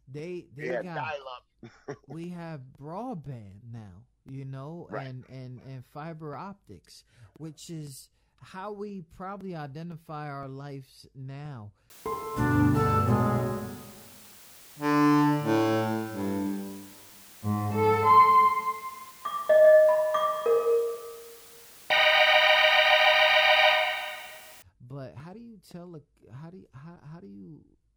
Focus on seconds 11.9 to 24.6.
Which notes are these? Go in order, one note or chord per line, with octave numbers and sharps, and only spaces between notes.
A4 C6
D2 G2 B2 A3 D4
G2 B2 D3 A3 A4 A5
B1 G#3
D3
A2
G2
G#2
A4
C6
D6
D#5
D#5
B5
D6
A#4
D#5 F#5 G5 A#5 B5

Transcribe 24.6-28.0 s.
But how do you tell a how do you, how, how do you